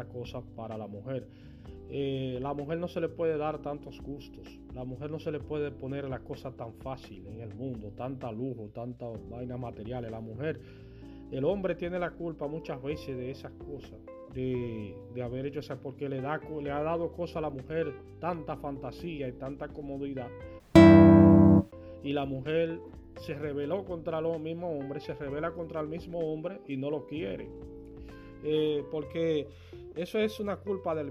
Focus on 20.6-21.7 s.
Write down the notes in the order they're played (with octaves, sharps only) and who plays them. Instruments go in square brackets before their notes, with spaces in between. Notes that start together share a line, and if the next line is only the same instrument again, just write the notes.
[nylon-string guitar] E2 G2 E4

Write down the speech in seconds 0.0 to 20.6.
cosas para la mujer. Eh, la mujer no se le puede dar tantos gustos, la mujer no se le puede poner la cosa tan fácil en el mundo, tanta lujo, tantas vainas materiales. La mujer, el hombre tiene la culpa muchas veces de esas cosas, de, haber hecho esas, porque le, da, le ha dado cosa a la mujer tanta fantasía y tanta comodidad,